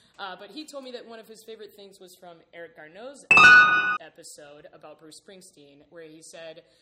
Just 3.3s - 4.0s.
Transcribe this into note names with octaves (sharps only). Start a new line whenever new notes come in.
E7
D#6
F#6